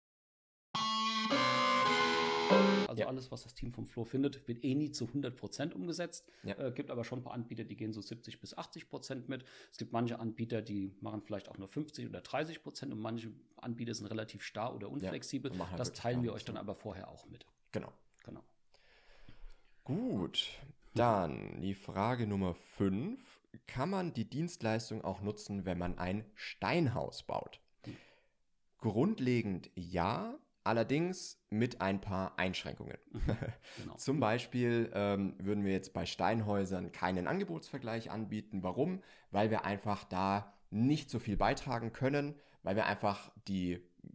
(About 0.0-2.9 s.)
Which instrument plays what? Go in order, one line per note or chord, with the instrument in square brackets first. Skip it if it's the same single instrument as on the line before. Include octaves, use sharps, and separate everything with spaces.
[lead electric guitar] A3
[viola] B3 C6 [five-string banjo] C#4 [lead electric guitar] C5 D5
[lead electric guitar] G#4 B4
[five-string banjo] G3 C5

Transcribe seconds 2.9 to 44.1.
Also ja. alles, was das Team vom Flo findet, wird eh nie zu 100 Prozent umgesetzt. Ja. Äh, gibt aber schon ein paar Anbieter, die gehen so 70 bis 80 Prozent mit. Es gibt manche Anbieter, die machen vielleicht auch nur 50 oder 30 Prozent und manche Anbieter sind relativ starr oder unflexibel. Ja, halt das teilen wir euch dann aber vorher auch mit. Genau. Genau. Gut. Dann die Frage Nummer 5. Kann man die Dienstleistung auch nutzen, wenn man ein Steinhaus baut? Grundlegend ja, allerdings mit ein paar Einschränkungen. genau. Zum Beispiel ähm, würden wir jetzt bei Steinhäusern keinen Angebotsvergleich anbieten. Warum? Weil wir einfach da nicht so viel beitragen können, weil wir einfach die